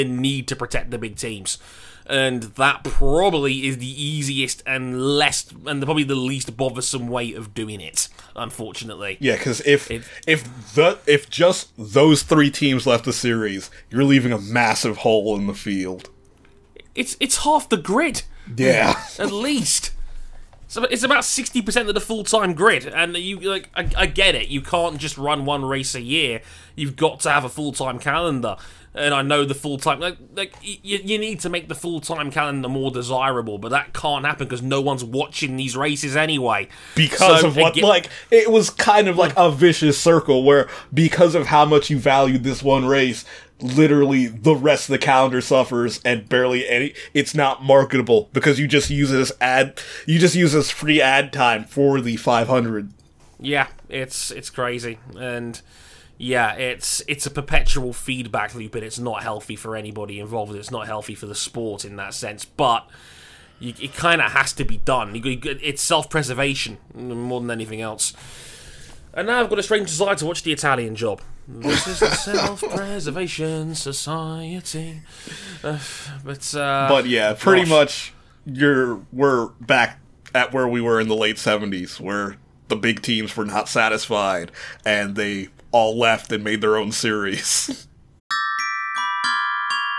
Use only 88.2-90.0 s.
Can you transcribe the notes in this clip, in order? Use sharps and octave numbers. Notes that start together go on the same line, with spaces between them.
D6 E6 G6 A6 A#6
B6 D7
B5 D6 G6
C6 D6 F6 G#6 A6 G7
C#6 G#6 F7 G7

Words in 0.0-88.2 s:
need to protect the big teams and that probably is the easiest and less and probably the least bothersome way of doing it unfortunately. Yeah, because if if the if just those three teams left the series, you're leaving a massive hole in the field. it's it's half the grid. Yeah, at least. So it's about 60% of the full-time grid and you like I, I get it. You can't just run one race a year. You've got to have a full-time calendar and I know the full-time like, like y- you, you need to make the full-time calendar more desirable but that can't happen because no one's watching these races anyway because So, of what again- like it was kind of like a vicious circle where because of how much you valued this one race, literally the rest of the calendar suffers and barely any. It's not marketable because you just use it as ad. You just use this free ad time for the 500. Yeah, it's it's crazy, and yeah, it's it's a perpetual feedback loop, and it's not healthy for anybody involved. It's not healthy for the sport in that sense. But you, it kind of has to be done. You, you- it's self-preservation more than anything else. And now I've got a strange desire to watch the Italian Job. This is the Self-Preservation Society. Uh, but uh, But yeah, pretty gosh. much you're we're back at where we were in the late seventies, where the big teams were not satisfied and they all left and made their own series.